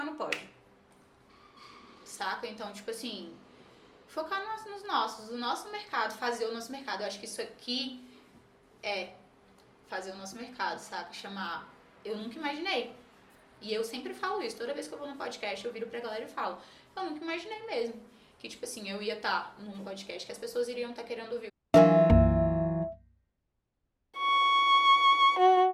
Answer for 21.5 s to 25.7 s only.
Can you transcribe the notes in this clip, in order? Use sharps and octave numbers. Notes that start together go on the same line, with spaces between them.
E3 F#3 D4 F4 A#4 E5 G#5
B1 F#2 A#3
C#6
F#4